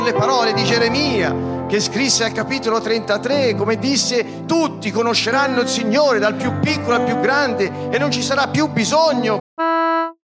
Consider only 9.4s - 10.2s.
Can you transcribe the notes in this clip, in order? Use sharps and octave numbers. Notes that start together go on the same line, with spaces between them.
E4